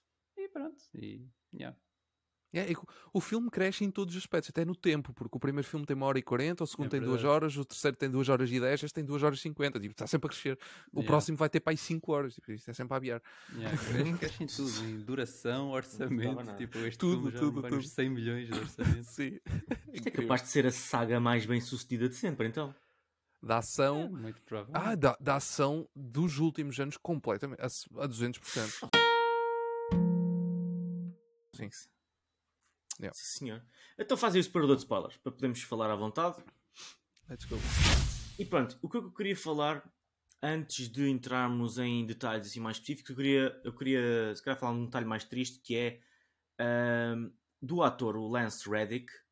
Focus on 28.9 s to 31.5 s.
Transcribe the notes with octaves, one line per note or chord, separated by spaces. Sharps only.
A#4
F3 G#3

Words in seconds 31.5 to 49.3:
Sim. Yeah. Sim, senhor. Então faz aí o separador de spoilers, para podermos falar à vontade. Let's go. E pronto, o que eu queria falar, antes de entrarmos em detalhes assim mais específicos, eu queria, eu queria se calhar falar de um detalhe mais triste, que é ahm, do ator, o Lance Reddick,